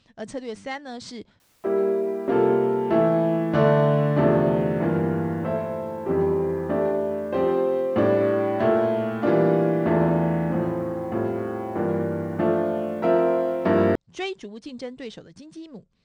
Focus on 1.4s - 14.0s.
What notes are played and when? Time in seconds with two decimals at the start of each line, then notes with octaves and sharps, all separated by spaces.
1.64 G3 A#3 E4 G4
2.28 C3 G3 A#3 F4 A4
2.91 E3 A3 E4
3.53 D3 A3 D4
4.16 E2 C3 F3 A3 D4
4.80 G2 E3 A#3 F4
5.43 A3 E4 A4 C5 E5
6.06 F2 E3 G3 C4 G4
6.69 A3 D4 G4
7.33 F3 C4 G4 C5
7.96 A2 G3 D4
8.60 A#2 A3 E4
9.22 E3 G3 A#3 D4 F4
9.86 E2 E3 A3 D4 F4
10.50 A2 F3 C4
11.12 A2 G3 C4 F4
11.75 G2 E3 A#3 D4 F4
12.39 F3 A3 D4 F4
13.02 F3 C4 F4 A#4 E5
13.65 G2 F3 A#3 E4